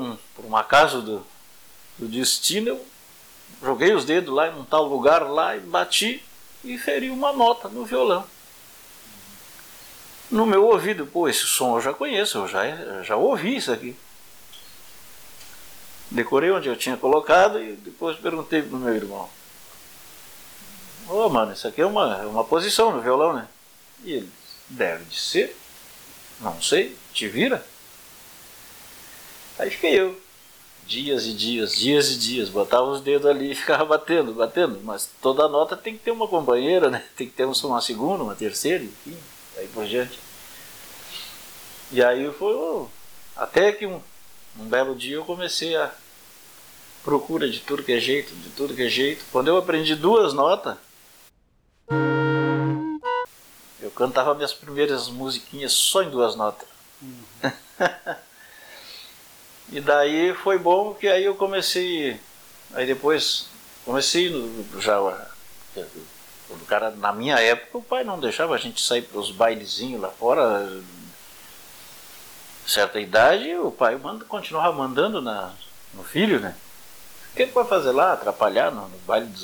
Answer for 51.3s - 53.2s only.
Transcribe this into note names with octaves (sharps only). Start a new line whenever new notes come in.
C#3 D#4 A#4
B4 A#5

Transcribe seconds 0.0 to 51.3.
um, por um acaso do, do destino, eu joguei os dedos lá em um tal lugar lá e bati e feri uma nota no violão no meu ouvido, pô, esse som eu já conheço, eu já, já ouvi isso aqui. Decorei onde eu tinha colocado e depois perguntei pro meu irmão. Ô oh, mano, isso aqui é uma, é uma posição no violão, né? E ele deve de ser. Não sei, te vira. Aí fiquei eu. Dias e dias, dias e dias, botava os dedos ali e ficava batendo, batendo. Mas toda nota tem que ter uma companheira, né? Tem que ter uma segunda, uma terceira, enfim aí por diante. E aí foi oh, até que um, um belo dia eu comecei a procura de tudo que é jeito, de tudo que é jeito. Quando eu aprendi duas notas,